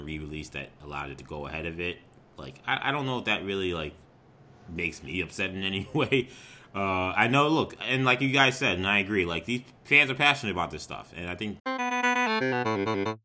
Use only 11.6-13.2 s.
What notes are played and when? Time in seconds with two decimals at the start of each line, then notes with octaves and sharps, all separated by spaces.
11.66 C4
11.78 B3
11.91 B3
12.03 B3
12.15 B3
12.27 A3
12.40 C3
12.52 B2
12.65 A2
12.77 G2
12.86 A2
12.95 G2
13.05 A2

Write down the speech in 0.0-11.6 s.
a re-release that allowed it to go ahead of it. Like I, I don't know if that really like makes me upset in any way. Uh, I know, look, and like you guys said, and I agree, like these fans are passionate about this stuff, and I think